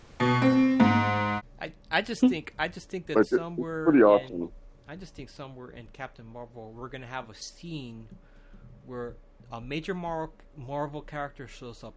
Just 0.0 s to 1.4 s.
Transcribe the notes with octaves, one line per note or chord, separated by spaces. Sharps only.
B2
C4
G#2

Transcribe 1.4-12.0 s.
I, I just think I just think that Like, somewhere pretty in- I just think somewhere in Captain Marvel we're gonna have a scene where a major Mar- Marvel character shows up.